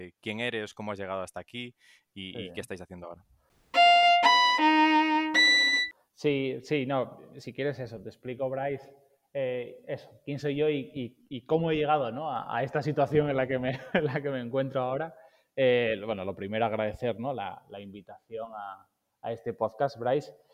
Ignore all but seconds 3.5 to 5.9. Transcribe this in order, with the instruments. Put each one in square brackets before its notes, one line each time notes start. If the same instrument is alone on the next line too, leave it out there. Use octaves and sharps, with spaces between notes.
[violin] F5
B5
D#4
B6